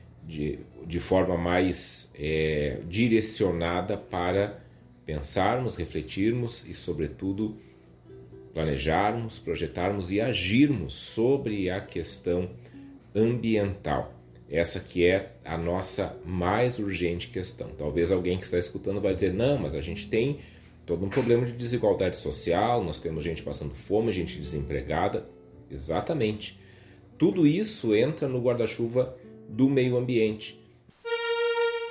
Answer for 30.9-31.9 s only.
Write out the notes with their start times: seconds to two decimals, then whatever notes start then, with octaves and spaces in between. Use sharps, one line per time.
31.03 A#4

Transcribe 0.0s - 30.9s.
de, de forma mais é, direcionada para pensarmos, refletirmos e, sobretudo, planejarmos, projetarmos e agirmos sobre a questão ambiental. Essa que é a nossa mais urgente questão. Talvez alguém que está escutando vai dizer: "Não, mas a gente tem todo um problema de desigualdade social, nós temos gente passando fome, gente desempregada". Exatamente. Tudo isso entra no guarda-chuva do meio ambiente,